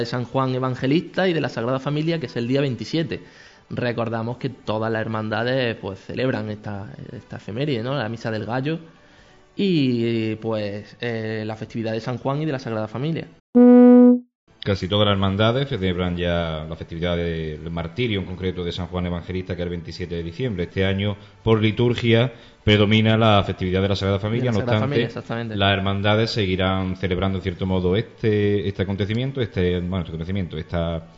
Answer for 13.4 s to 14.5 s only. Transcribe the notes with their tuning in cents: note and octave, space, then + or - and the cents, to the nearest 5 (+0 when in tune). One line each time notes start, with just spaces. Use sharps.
B3 -5